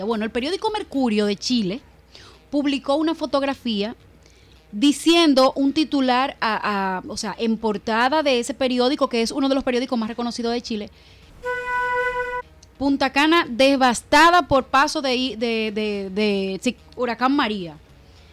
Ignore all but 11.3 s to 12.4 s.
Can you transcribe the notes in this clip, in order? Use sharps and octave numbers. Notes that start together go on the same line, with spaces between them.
B4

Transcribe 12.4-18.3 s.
Punta Cana devastada por paso de, de, huracán María.